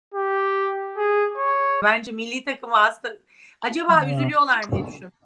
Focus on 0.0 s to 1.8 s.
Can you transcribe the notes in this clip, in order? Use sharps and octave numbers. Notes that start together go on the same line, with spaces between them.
G4
G#4
C#5